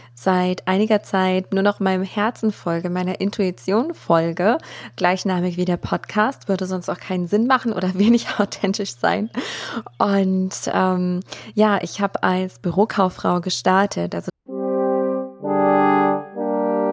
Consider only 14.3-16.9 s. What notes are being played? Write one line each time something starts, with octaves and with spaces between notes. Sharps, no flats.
G3 C4 G4
D3 G3 D4 G#4
G3 A#3 D4 G4